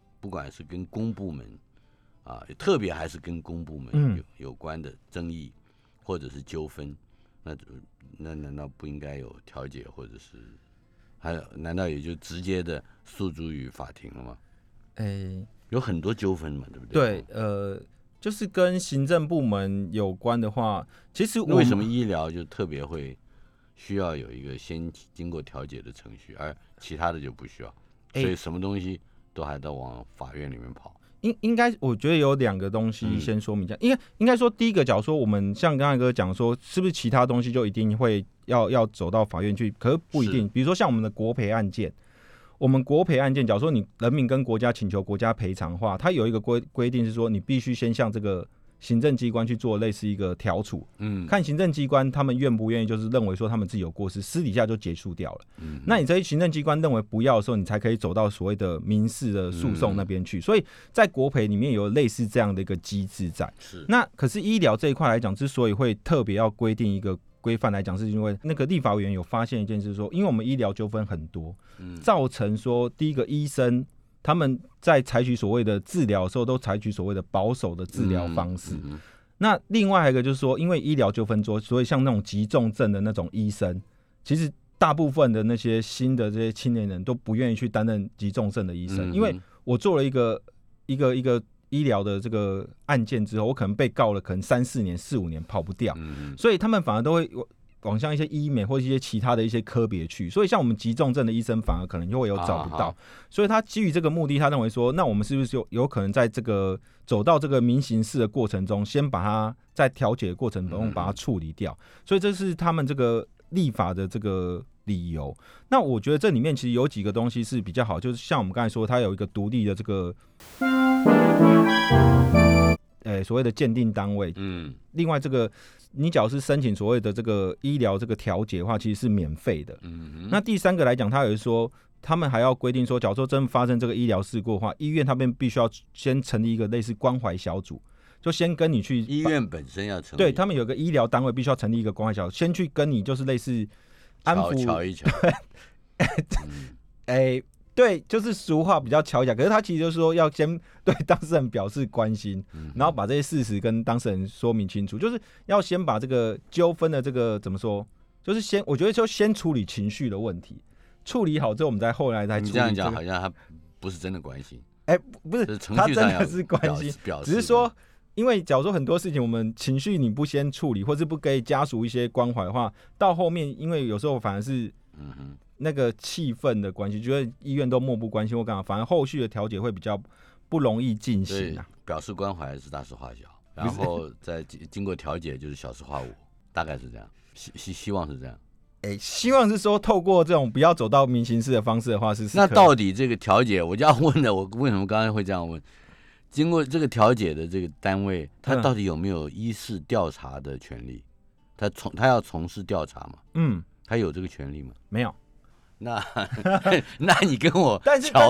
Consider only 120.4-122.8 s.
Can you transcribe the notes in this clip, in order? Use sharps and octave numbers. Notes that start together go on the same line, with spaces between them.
C4 F5
E3 G3 G#3 A#3 D4
E3 A3 C#4 E4
G5 B5 G#6
E2 G2 C3 A#3
E2 E3 A3 D5 D7